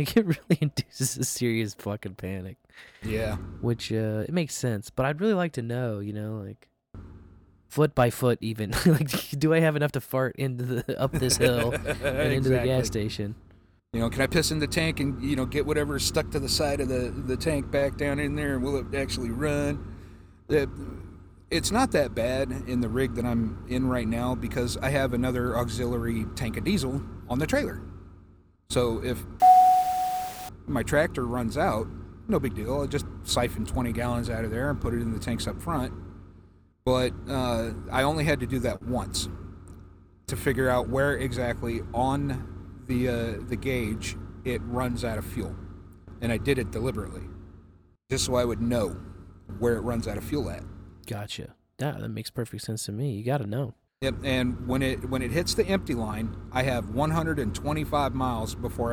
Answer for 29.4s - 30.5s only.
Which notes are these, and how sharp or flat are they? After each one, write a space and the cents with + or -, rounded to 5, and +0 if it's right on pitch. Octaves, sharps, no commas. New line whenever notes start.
F#5 +0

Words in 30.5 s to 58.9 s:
my tractor runs out, no big deal. I just siphon 20 gallons out of there and put it in the tanks up front. But uh, I only had to do that once to figure out where exactly on the uh, the gauge it runs out of fuel, and I did it deliberately, just so I would know where it runs out of fuel at. Gotcha. Yeah, that makes perfect sense to me. You got to know. Yep, and when it when it hits the empty line, I have 125 miles before